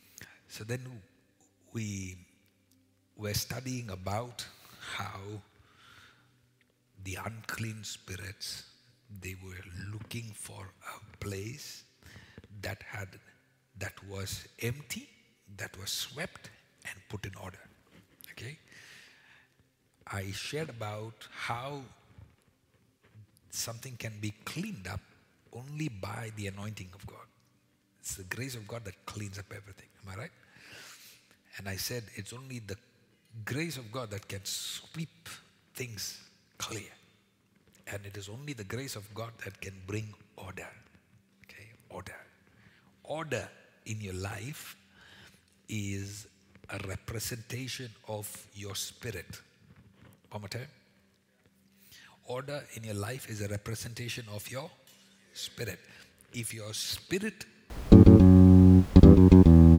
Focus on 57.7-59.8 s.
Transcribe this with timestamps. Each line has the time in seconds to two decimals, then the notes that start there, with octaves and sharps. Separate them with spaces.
57.92 F#2 A2
58.06 F#2 A2
58.20 F#2
58.96 F#2
59.03 E2 G2
59.17 F#2
59.32 F#2
59.46 E2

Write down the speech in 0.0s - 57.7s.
So then we were studying about how the unclean spirits they were looking for a place that had that was empty, that was swept and put in order. Okay? I shared about how something can be cleaned up only by the anointing of God. It's the grace of God that cleans up everything. Am I right? And I said it's only the grace of God that can sweep things clear. And it is only the grace of God that can bring order. Okay? Order. Order in your life is a representation of your spirit. One more time. Order in your life is a representation of your spirit. If your spirit